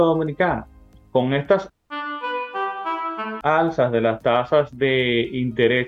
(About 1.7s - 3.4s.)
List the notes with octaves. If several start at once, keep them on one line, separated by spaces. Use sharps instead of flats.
D4
B4
G4
E4
A3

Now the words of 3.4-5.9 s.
alzas de las tasas de interés